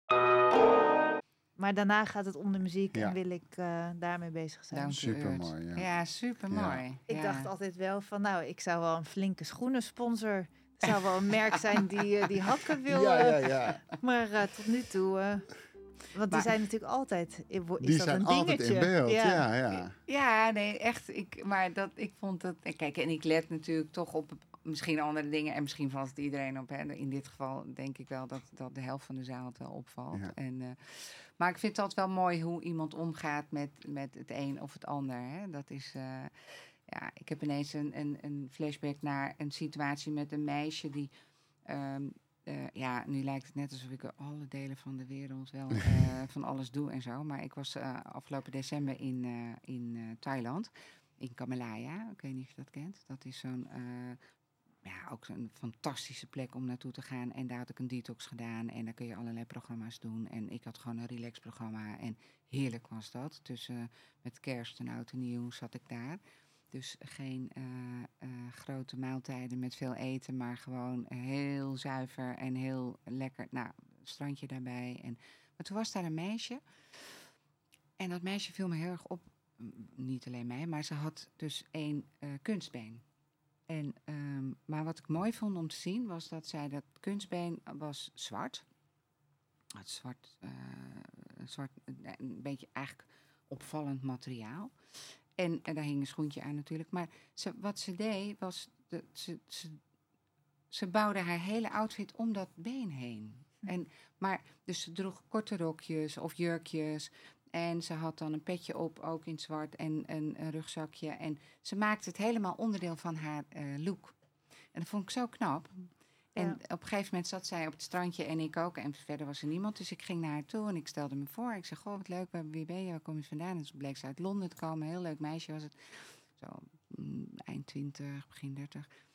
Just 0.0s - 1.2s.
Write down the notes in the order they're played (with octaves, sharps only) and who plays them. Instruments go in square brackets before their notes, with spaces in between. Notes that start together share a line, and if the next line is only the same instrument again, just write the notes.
[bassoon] B2 [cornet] D#5 [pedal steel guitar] D#6
[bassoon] D3 [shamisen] A3 C4 A#4 [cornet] D#4